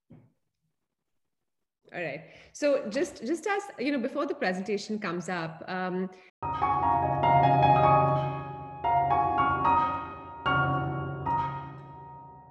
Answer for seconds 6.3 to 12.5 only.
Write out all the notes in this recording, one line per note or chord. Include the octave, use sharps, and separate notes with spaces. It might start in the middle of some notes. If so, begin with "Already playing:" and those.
A#5 D#6
G#5 C#6
F5 A#5
D#5 G#5
F5 A#5
D#5 G#5
D#5 G#5
D#6
G#5 C#6
F5 A#5
G#5 C#6
C#6 F6
A#5 D#6
C#6 F6
A#5 D#6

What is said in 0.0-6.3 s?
All right. So just just as you know, before the presentation comes up, um,